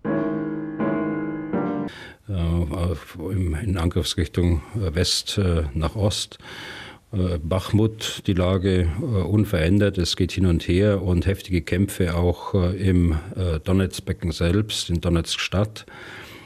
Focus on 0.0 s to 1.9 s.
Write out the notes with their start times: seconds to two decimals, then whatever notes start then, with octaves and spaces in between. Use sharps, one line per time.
0.05 D#3 G#3 C#4 E4
0.79 D#3 G#3 C#4 E4
1.53 D3 G3 A#3